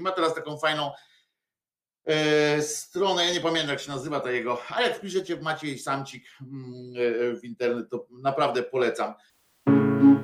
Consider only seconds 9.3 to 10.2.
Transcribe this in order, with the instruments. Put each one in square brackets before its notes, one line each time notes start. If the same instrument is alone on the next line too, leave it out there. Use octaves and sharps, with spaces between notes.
[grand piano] A2 C#3 [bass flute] C#4
[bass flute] C#4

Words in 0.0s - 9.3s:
Ma teraz taką fajną E, stronę, ja nie pamiętam jak się nazywa ta jego, ale jak wpiszecie Maciej Samcik mm, e, w internet, to naprawdę polecam,